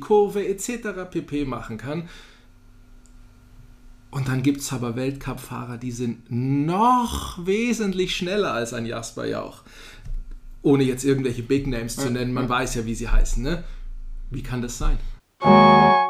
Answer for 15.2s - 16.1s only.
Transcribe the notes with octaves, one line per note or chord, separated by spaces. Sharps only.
D#2 F#3 G#3 G#5 C#6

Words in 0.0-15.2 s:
Kurve etc. pp. machen kann. Und dann gibt es aber Weltcup-Fahrer, die sind noch wesentlich schneller als ein Jasper Jauch. Ohne jetzt irgendwelche Big Names zu nennen, man weiß ja, wie sie heißen. Ne? Wie kann das sein?